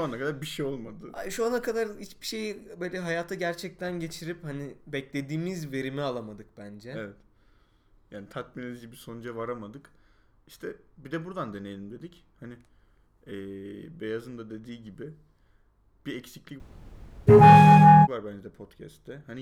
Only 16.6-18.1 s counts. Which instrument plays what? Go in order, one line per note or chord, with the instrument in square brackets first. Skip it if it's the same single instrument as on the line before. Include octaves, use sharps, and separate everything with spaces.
[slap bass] A2 [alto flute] G#4
[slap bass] D#3 G3 [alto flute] G#5